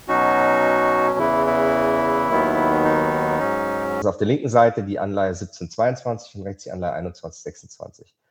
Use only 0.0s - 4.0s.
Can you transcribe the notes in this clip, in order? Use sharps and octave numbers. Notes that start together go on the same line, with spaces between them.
B2 F#3 C#4 D#4 F#4
E2 C#3 E3 E4
E4
D#2 D#3 F#3 B3
D#4
G#2 F#3 C#4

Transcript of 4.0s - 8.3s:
ist auf der linken Seite die Anleihe 1722 und rechts die Anleihe 2126.